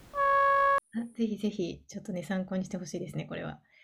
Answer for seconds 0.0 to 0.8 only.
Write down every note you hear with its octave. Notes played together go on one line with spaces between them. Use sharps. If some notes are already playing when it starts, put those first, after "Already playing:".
C#5